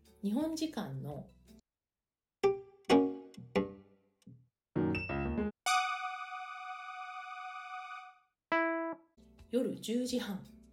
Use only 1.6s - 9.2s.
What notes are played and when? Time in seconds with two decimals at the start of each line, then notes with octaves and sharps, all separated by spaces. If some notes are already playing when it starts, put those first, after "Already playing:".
2.44 G4
2.90 A#3 C#4 D#4 F#4
3.56 G2
4.75 F#2 A#2 D#3 F#3
4.95 E7
5.09 C#2
5.25 D#2
5.38 G#3
5.66 F#5 D6 D#6
8.52 E4